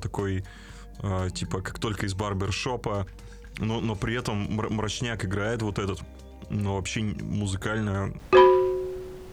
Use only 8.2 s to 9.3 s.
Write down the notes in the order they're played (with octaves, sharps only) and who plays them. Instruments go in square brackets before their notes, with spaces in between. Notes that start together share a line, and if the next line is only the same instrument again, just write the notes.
[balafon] F#4 C5 B5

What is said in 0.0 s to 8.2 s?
такой э, типа как только из барбершопа, но, но при этом мрачняк играет вот этот. Но вообще музыкально,